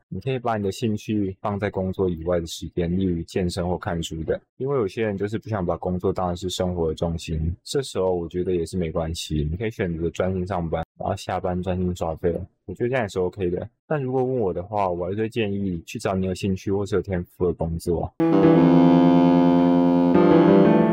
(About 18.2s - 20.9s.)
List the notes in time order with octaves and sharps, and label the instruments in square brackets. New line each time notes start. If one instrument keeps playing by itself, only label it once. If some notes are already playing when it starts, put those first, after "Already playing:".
Already playing: [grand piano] E3
[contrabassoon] G2
[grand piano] E3
[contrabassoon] F2
[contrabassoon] G2 [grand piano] F3
[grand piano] E3
G3
A3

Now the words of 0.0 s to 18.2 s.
你可以把你的兴趣放在工作以外的时间，例如健身或看书的。因为有些人就是不想把工作当成是生活的重心，这时候我觉得也是没关系，你可以选择专心上班，然后下班专心耍废。我觉得这样也是 OK 的，但如果问我的话，我还是会建议去找你有兴趣或是有天赋的工作。